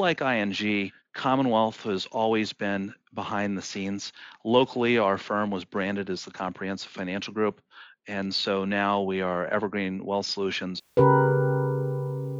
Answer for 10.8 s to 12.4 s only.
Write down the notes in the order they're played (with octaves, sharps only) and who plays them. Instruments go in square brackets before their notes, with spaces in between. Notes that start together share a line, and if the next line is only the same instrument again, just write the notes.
[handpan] C#3 G4 A#4 B4